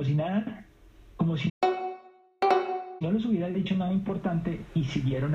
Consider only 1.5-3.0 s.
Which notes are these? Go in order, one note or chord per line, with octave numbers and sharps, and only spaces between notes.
F#4
G4
F#4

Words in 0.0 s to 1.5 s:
si nada, como si